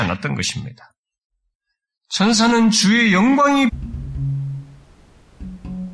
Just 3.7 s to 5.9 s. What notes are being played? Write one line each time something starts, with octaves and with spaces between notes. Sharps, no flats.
B2
A#2
B2
C3
C#3
F#3
F#3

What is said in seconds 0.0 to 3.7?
않았던 것입니다. 천사는 주의 영광이